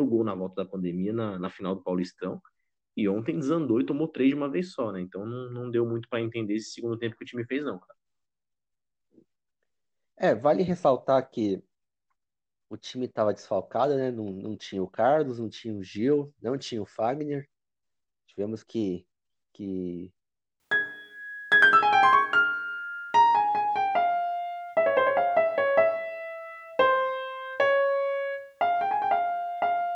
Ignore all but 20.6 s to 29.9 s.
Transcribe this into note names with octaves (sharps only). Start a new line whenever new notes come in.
G#6
G#6
G6
E6
G#5
G5
C6
C#6
F6
A#5
G#5
G#5
G5
F5
E5
C#5
C5
C#5
F5
E5
C#5
E5
C5
C#5
F5
G5
G#5
G5
F5
F5